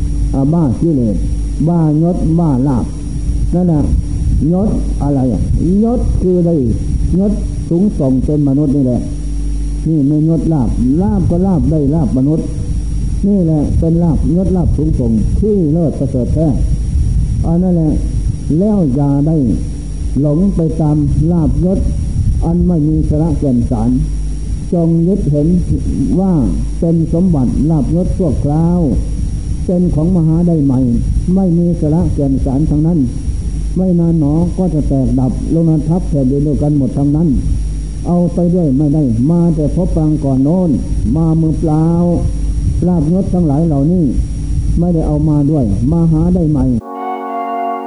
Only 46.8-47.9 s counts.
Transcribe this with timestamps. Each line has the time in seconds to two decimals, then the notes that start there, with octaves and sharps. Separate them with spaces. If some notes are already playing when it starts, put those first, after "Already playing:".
Already playing: A#3 C#4 F#4
46.97 F#5
47.30 F5